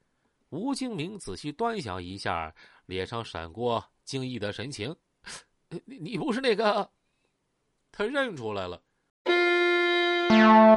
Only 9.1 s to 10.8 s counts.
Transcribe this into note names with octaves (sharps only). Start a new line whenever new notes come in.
F4
A3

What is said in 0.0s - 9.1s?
吴敬明仔细端详一下，脸上闪过惊异的神情。你你不是那个？他认出来了，